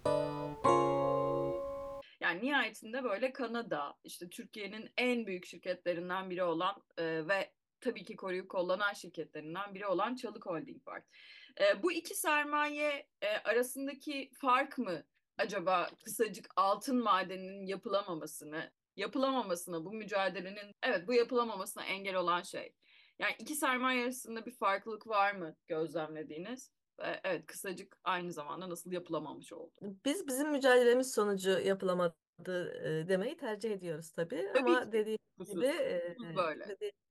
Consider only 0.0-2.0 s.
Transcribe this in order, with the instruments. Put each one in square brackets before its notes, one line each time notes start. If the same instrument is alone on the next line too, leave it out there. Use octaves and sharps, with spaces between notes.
[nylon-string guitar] D3 [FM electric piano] B4 D5 D#5
[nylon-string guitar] C#3 [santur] C#4 C6 C#6 [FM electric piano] F4 A#4 C5